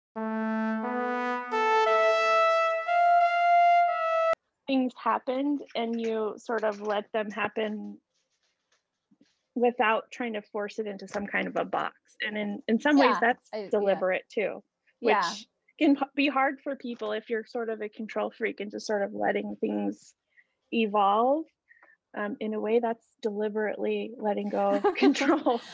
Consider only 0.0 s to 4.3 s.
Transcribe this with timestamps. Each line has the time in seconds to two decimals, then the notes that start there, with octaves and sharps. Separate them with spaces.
0.17 A3
0.84 B3
1.52 A4
1.86 E5
2.87 F5
3.21 F5
3.89 E5